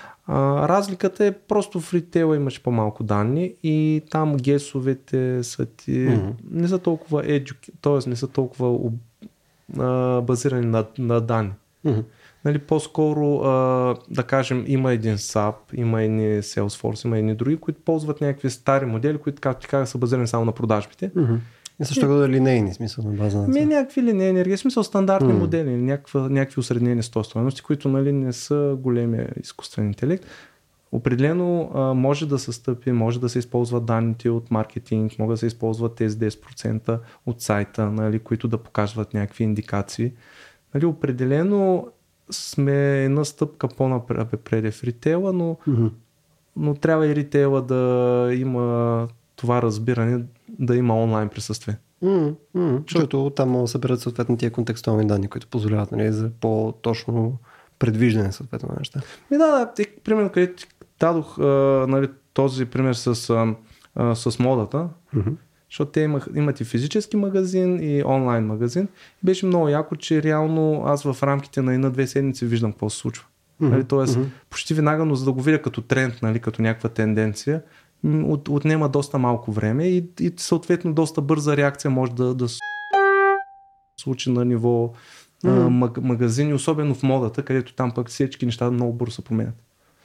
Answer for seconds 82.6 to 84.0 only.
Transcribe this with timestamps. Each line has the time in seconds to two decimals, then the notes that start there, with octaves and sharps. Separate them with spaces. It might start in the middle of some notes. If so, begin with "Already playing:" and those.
Already playing: G#5
82.93 G4 G5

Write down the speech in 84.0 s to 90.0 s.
случи на ниво mm. маг, магазини, особено в модата, където там пък всички неща много бързо се поменят.